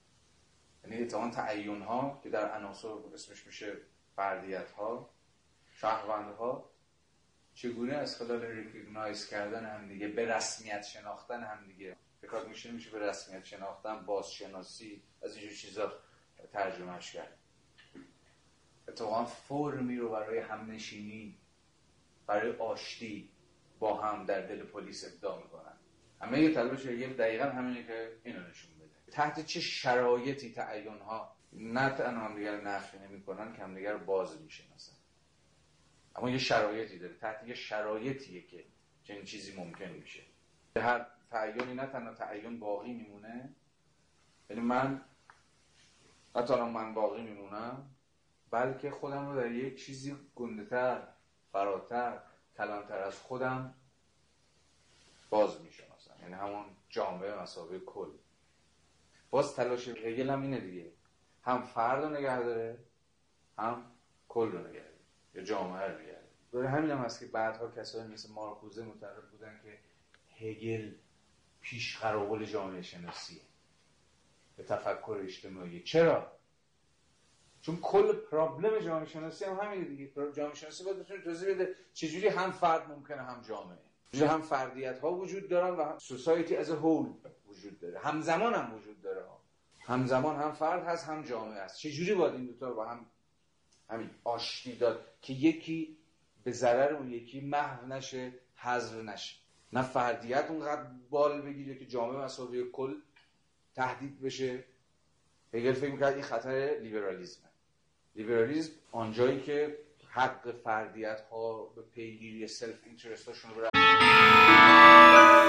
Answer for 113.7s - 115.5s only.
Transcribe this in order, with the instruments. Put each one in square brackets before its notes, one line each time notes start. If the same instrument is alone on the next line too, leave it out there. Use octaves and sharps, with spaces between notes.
[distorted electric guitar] C#4 [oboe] A4
[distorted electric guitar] B3 A#4 [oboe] A4 [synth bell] D#6 C7
[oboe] D4 [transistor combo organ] E4
[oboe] D5 [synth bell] A5 C#6
[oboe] G#4 [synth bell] D5 D#5 F#6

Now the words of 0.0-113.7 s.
یعنی اتم ها تعین ها که در عناصر اسمش میشه فردیت ها شهروند ها چگونه از خلال recognize کردن هم دیگه به رسمیت شناختن هم دیگه recognition میشه به رسمیت شناختن بازشناسی از اینجور چیزا ترجمهش کرد اتفاقا فرمی رو برای همنشینی برای آشتی با هم در دل پلیس ابداع می‌کنن. همه یه تلاش یه دقیقا همینه که اینو نشون بده. تحت چه شرایطی تعین ها نه تنها همدیگر نفی نمی‌کنن که همدیگر باز می‌شناسن. اما یه شرایطی داره. تحت یه شرایطیه که چنین چیزی ممکن میشه. هر تعیونی نه تنها تعیون باقی میمونه یعنی من حتی من باقی میمونم بلکه خودم رو در یک چیزی گندهتر فراتر کلانتر از خودم باز می‌شناسم. یعنی همون جامعه مسابقه کل. باز تلاش هگل هم اینه دیگه. هم فرد رو نگه داره هم کل رو نگه داره. یا جامعه رو نگه داره. همین هم هست که بعدها کسایی مثل مارکوزه معتقد بودن که هگل پیش قرابل جامعه شناسیه به تفکر اجتماعی. چرا؟ چون کل پرابلم جامعه شناسی هم همینه دیگه. جامعه شناسی باید بتونه توضیح بده چجوری هم فرد ممکنه هم جامعه. چجوری هم فردیت ها وجود دارن و سوسایتی از هول وجود داره. همزمان هم وجود داره. همزمان هم فرد هست هم جامعه هست. چجوری باید این دوتا با هم همین آشتی داد که یکی به ضرر اون یکی محو نشه حذف نشه؟ نه فردیت اونقدر بال بگیره که جامعه به مثابه کل تهدید بشه. هگل فکر می‌کرد این خطر لیبرالیزمه. لیبرالیزم آنجایی که حق فردیت ها به پیگیری self-interest هاشون رو به